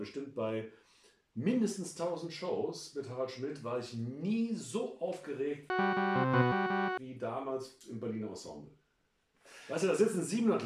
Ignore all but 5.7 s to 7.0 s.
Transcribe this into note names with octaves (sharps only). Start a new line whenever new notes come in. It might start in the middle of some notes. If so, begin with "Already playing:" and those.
Already playing: F#4
G3
G3
C3
B2 F#4
G3
G3